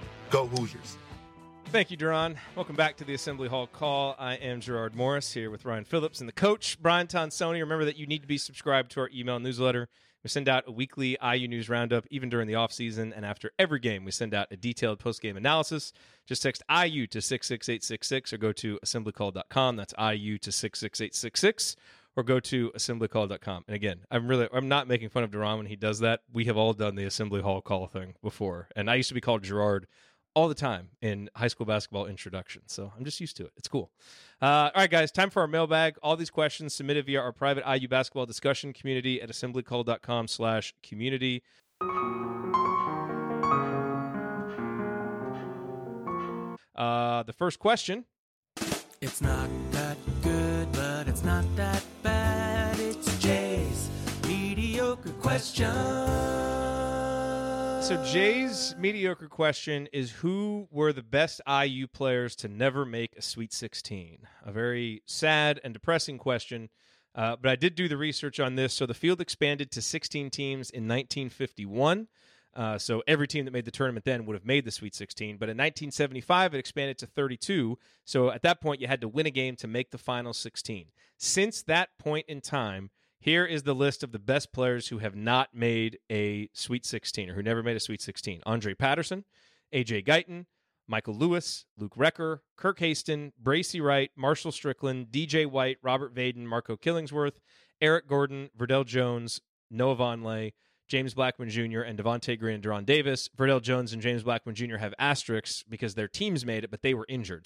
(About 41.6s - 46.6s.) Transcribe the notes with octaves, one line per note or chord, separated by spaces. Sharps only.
F#3 D#6
C#6
D#6
A#2
A#2
F#3
C6
F#3 C#6
D#3
A#3
A#3
C#6
C#3 D#6
C#3
C#3
G#3
G#3
A#2
G#3
A#2
C3
F#3
C3
A#3
F3 C#6
A#3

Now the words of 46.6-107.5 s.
Uh, the first question. It's not that good, but it's not that bad. It's Jay's mediocre question. So Jay's mediocre question is who were the best IU players to never make a Sweet 16? A very sad and depressing question. Uh, but I did do the research on this. So the field expanded to 16 teams in 1951. Uh, so every team that made the tournament then would have made the Sweet 16. But in 1975, it expanded to 32. So at that point, you had to win a game to make the final 16. Since that point in time, here is the list of the best players who have not made a Sweet 16 or who never made a Sweet 16 Andre Patterson, AJ Guyton, Michael Lewis, Luke Recker, Kirk Haston, Bracy Wright, Marshall Strickland, DJ White, Robert Vaden, Marco Killingsworth, Eric Gordon, Verdell Jones, Noah Vonleh, James Blackman Jr., and Devonte Green and De'Ron Davis. Verdell Jones and James Blackman Jr. have asterisks because their teams made it, but they were injured.